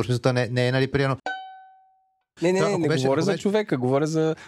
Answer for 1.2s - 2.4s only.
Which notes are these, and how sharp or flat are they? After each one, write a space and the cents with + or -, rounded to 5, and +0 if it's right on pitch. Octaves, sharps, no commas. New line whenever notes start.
F#5 +45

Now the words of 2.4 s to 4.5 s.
Не, не, Той, не, не беше- говоря ако за беше- човека, говоря за...